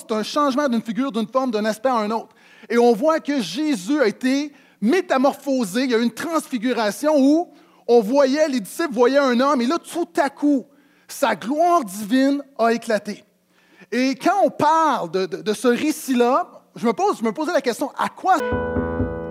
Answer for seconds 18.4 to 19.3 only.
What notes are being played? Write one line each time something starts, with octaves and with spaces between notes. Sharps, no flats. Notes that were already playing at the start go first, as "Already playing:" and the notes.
Already playing: A3 B4
E2
E2
E2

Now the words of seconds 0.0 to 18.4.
C'est un changement d'une figure, d'une forme, d'un aspect à un autre. Et on voit que Jésus a été métamorphosé. Il y a eu une transfiguration où on voyait, les disciples voyaient un homme, et là, tout à coup, sa gloire divine a éclaté. Et quand on parle de, ce récit-là, je me, pose, posais la question, à quoi